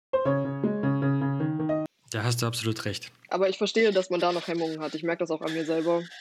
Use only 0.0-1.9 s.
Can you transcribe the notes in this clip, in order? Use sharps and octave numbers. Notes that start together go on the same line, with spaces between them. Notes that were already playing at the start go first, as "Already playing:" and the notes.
C5
C#3 C#5
C#3
G#3
C#3
C#3
C#3
D#3
D#3
D#5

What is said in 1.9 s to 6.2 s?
Da hast du absolut recht. Aber ich verstehe, dass man da noch Hemmungen hat. Ich merke das auch an mir selber.